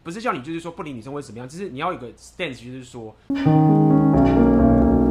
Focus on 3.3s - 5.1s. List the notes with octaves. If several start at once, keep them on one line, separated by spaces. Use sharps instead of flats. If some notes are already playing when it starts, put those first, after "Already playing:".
Already playing: C#4
D#3
G#3
C#4
B1
A#3
B1
B1